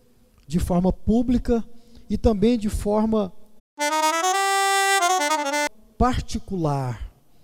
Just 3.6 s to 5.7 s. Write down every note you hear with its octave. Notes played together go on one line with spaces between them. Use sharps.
D4
D#4
D#4
E4
F#4
G4
F4
F#4
D4
D#4
D4
C#4
D4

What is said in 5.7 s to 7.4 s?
particular,